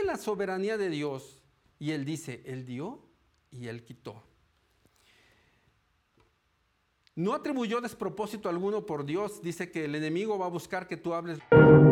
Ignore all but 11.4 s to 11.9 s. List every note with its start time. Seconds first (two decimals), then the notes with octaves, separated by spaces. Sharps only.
11.52 D2 C3 D#3 A#4
11.66 A#4